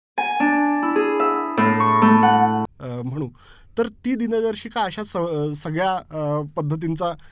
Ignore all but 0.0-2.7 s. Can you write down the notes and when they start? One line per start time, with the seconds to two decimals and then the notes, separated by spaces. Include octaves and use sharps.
0.18 G#5
0.40 D4
0.82 E4
0.96 G#4
1.20 E5
1.57 A2
1.80 C#6
2.02 A3
2.23 F#5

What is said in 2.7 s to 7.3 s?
म्हणू. तर ती दिनदर्शिका अशा स सगळ्या पद्धतींचा